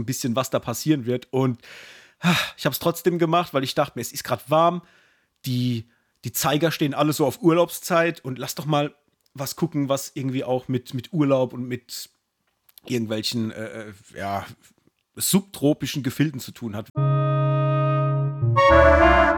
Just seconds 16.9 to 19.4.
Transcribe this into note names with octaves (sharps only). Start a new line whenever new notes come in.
C#3 D#4
A#2
C#5 A#5 C#6
D2 D4 E4
C2 F4